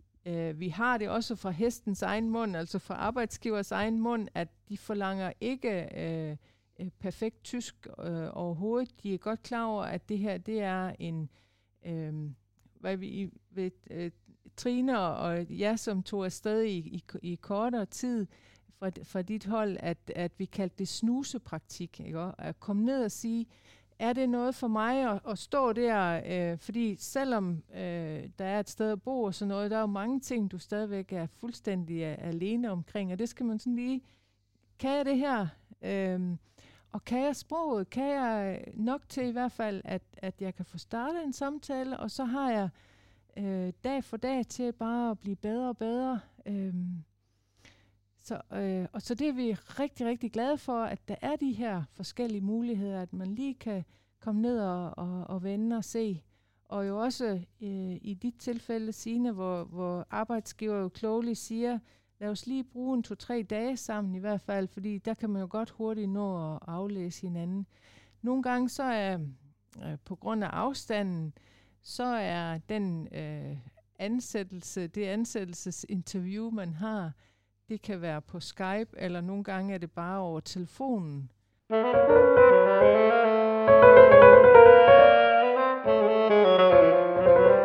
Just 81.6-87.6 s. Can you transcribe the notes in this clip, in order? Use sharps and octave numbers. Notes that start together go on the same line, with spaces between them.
A3
B3
A#3 C#5
D4 A#4
B4
C#4
C4 B4
F#3
G3
G#3 C5
A3
A#3
A3
C#5
B4
C5
G#3 C#5
B4
A3 C5
B3 B4
A#3 A#4
B4
C#5
D5
B3
C4
A3 C#5
G#3
A3
G#3
F#3
F#3
F3 C#5
E3
F3
F#3 C#5
F3 C5
F#3 B4
G3 C5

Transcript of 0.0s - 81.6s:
uh, vi har det også fra hestens egen mund, altså fra arbejdsgivers egen mund, at de forlanger ikke uh, perfekt tysk uh, overhovedet. De er godt klar over, at det her, det er en øh, hvad vi ved øh, Trine og jeg, som tog afsted i, i, i kortere tid fra, fra dit hold, at, at vi kaldte det snusepraktik. Ikke? At komme ned og sige, er det noget for mig at, at stå der? Øh, fordi selvom øh, der er et sted at bo og sådan noget, der er jo mange ting, du stadigvæk er fuldstændig øh, alene omkring, og det skal man sådan lige, kan jeg det her? Øh, og kan jeg sproget, kan jeg øh, nok til i hvert fald, at, at jeg kan få startet en samtale, og så har jeg øh, dag for dag til bare at blive bedre og bedre. Øhm, så, øh, og så det er vi rigtig, rigtig glade for, at der er de her forskellige muligheder, at man lige kan komme ned og, og, og vende og se. Og jo også øh, i dit tilfælde, Signe, hvor, hvor arbejdsgiver jo klogeligt siger, lad os lige bruge en to-tre dage sammen i hvert fald, fordi der kan man jo godt hurtigt nå at aflæse hinanden. Nogle gange så er øh, på grund af afstanden, så er den øh, ansættelse, det ansættelsesinterview, man har, det kan være på Skype, eller nogle gange er det bare over telefonen.